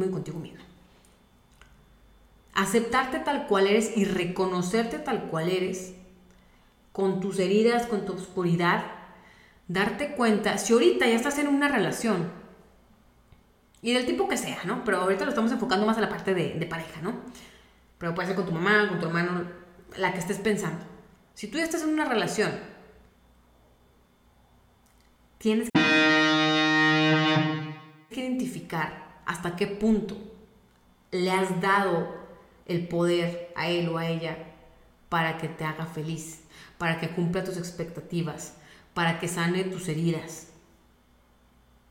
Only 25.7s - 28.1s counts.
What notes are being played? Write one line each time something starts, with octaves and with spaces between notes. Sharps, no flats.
D#3 D#4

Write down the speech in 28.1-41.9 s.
que identificar hasta qué punto le has dado el poder a él o a ella para que te haga feliz, para que cumpla tus expectativas, para que sane tus heridas.